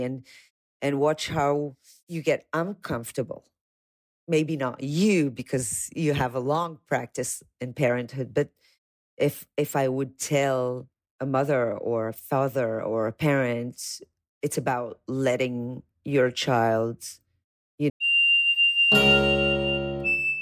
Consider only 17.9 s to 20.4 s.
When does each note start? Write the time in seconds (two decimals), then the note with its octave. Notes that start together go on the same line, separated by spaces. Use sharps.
18.01 F7
18.92 C#2 A#4
20.04 E7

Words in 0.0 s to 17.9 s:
and and watch how you get uncomfortable. Maybe not you because you have a long practice in parenthood, but if if I would tell a mother or a father or a parent, it's about letting your child, you